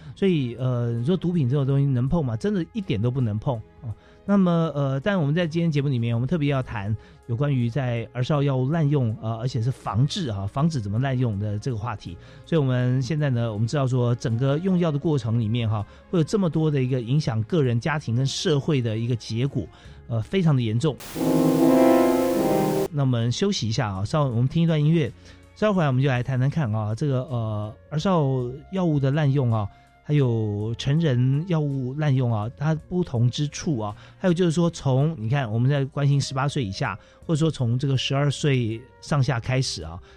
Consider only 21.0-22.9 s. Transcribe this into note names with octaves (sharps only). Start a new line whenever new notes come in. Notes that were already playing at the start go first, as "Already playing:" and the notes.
B2 D#3 E3 C4
B2 C4 E4 F4
C3 D#3 G3 G#3